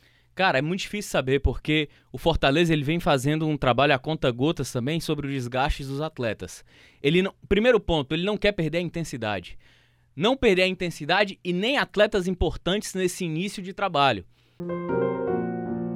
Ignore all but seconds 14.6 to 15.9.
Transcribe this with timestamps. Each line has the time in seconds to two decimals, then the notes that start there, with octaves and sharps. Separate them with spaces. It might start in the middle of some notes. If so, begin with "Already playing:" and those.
Already playing: F3
14.69 C5
14.89 C3 F#3 A#4
15.01 C5
15.15 A#4
15.27 A#2 F3 F#4
15.66 A#2 F3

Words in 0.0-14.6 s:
Cara, é muito difícil saber porque o Fortaleza ele vem fazendo um trabalho a conta gotas também sobre os desgastes dos atletas. Ele não, primeiro ponto, ele não quer perder a intensidade. Não perder a intensidade e nem atletas importantes nesse início de trabalho.